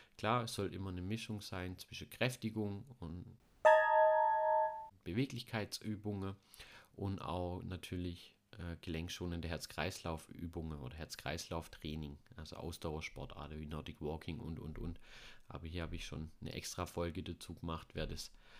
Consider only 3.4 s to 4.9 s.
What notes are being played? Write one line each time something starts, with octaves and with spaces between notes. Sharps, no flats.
D#5 A5 A#5 G#6